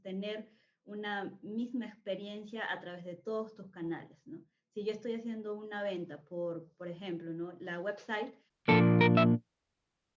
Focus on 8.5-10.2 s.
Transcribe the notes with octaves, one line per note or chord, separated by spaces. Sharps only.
A#2 F3 A#3 D4 A4
A#4
E5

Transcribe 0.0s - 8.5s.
tener una misma experiencia a través de todos tus canales, ¿no? Si yo estoy haciendo una venta por, por ejemplo, ¿no? La website,